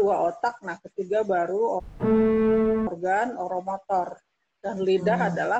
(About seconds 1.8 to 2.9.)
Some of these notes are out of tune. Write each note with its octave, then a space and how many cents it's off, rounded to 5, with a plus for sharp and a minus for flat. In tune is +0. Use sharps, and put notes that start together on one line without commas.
A3 +5